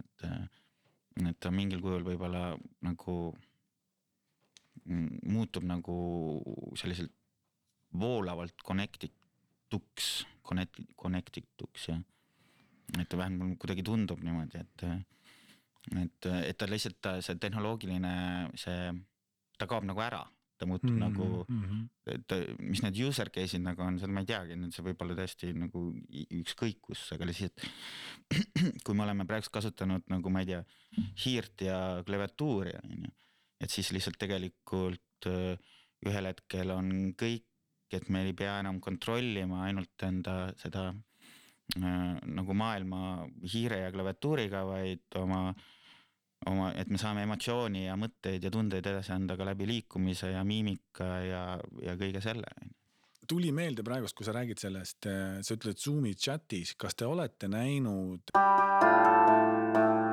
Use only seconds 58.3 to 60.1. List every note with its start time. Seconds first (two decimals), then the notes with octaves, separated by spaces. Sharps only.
58.34 G3 G4
58.58 G4
58.81 A2 F4
59.05 A4
59.27 A2
59.75 A2